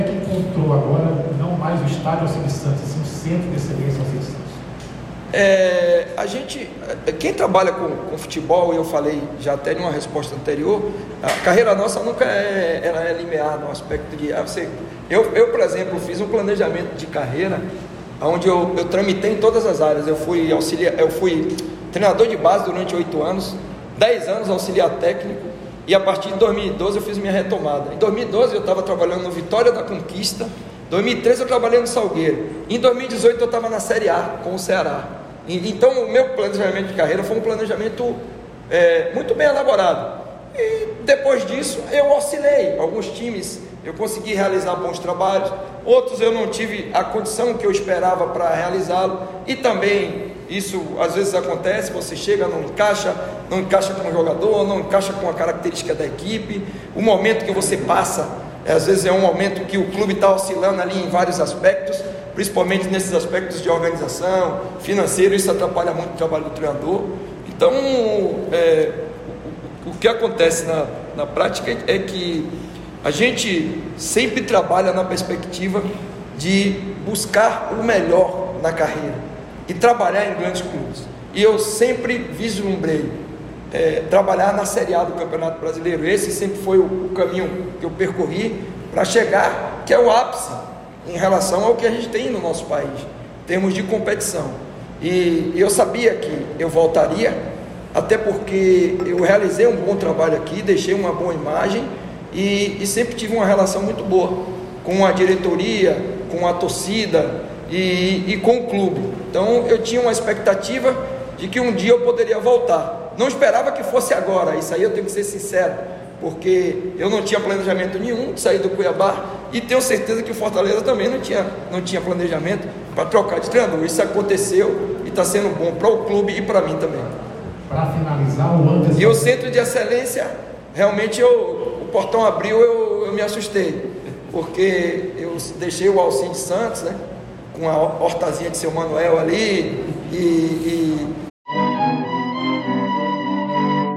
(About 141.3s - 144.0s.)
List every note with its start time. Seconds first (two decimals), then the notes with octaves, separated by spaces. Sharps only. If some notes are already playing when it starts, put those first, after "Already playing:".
141.50 D3 G3 B3 D#4 B5
141.79 C3 D#3 B3 G#5
142.08 C3 F3 B3 B5
142.36 C3 F3 C4 D#4 C6
142.65 C3 G3 B3 D4 B5
142.94 D#3 G3 B3 D4
143.22 C3 G3 D4
143.51 D3 G3 B3 B5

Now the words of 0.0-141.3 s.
é que encontrou agora não mais o estádio Alcides Santos, sim o centro de excelência Alcides Santos? É, a gente, quem trabalha com, com futebol, eu falei já até em uma resposta anterior, a carreira nossa nunca é, ela é linear no aspecto de. Ah, você, eu, eu, por exemplo, fiz um planejamento de carreira onde eu, eu tramitei em todas as áreas. Eu fui auxiliar, eu fui treinador de base durante oito anos, dez anos auxiliar técnico, e a partir de 2012 eu fiz minha retomada. Em 2012 eu estava trabalhando no Vitória da Conquista, em 2013 eu trabalhei no Salgueiro, em 2018 eu estava na Série A com o Ceará. Então, o meu planejamento de carreira foi um planejamento é, muito bem elaborado. E depois disso, eu oscilei. Alguns times eu consegui realizar bons trabalhos, outros eu não tive a condição que eu esperava para realizá-lo. E também isso às vezes acontece, você chega, não encaixa, não encaixa com o jogador, não encaixa com a característica da equipe. O momento que você passa, às vezes é um momento que o clube está oscilando ali em vários aspectos principalmente nesses aspectos de organização, financeiro, isso atrapalha muito o trabalho do treinador. Então, é, o, o, que acontece na, na prática é que a gente sempre trabalha na perspectiva de buscar o melhor na carreira e trabalhar em grandes clubes. E eu sempre vislumbrei é, trabalhar na Série A do Campeonato Brasileiro. Esse sempre foi o, o caminho que eu percorri para chegar, que é o ápice em relação ao que a gente tem no nosso país, em termos de competição. E eu sabia que eu voltaria, até porque eu realizei um bom trabalho aqui, deixei uma boa imagem e, e sempre tive uma relação muito boa com a diretoria, com a torcida e, e com o clube. Então eu tinha uma expectativa de que um dia eu poderia voltar. Não esperava que fosse agora, isso aí eu tenho que ser sincero porque eu não tinha planejamento nenhum de sair do Cuiabá e tenho certeza que o Fortaleza também não tinha, não tinha planejamento para trocar de treinador. Isso aconteceu e está sendo bom para o clube e para mim também. Para finalizar, o Anderson. E o centro de excelência, realmente eu, o portão abriu, eu, eu me assustei, porque eu deixei o Alcide Santos, né, com a hortazinha de seu Manuel ali e, e